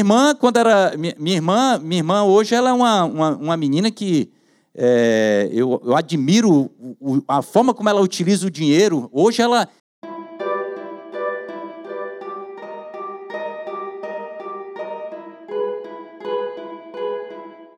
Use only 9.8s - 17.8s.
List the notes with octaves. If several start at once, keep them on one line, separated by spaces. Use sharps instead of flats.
E4
G4 B4 D5
E4
G4 B4 D5
E4
G4 B4 D5
G4
A#4 D#5
G4
A#4 D#5
G4
A#4 D#5
G4
A#4 D#5
E4
G#4 B4
E4
G#4 B4
E4
G#4 B4
E4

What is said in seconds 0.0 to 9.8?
irmã, quando era. Minha, irmã, minha irmã hoje ela é uma, uma, uma menina que é, eu, eu, admiro o, a forma como ela utiliza o dinheiro. Hoje ela,